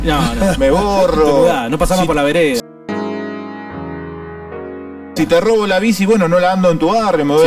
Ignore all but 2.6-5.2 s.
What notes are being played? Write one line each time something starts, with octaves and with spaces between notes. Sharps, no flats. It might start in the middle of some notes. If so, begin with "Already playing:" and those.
Already playing: D#3 A#3 E4
G#2 F#3 G#3 C#4 E4 A#4
E2 C#3 F#3
A#3 C#4 F#4 A#4 D#5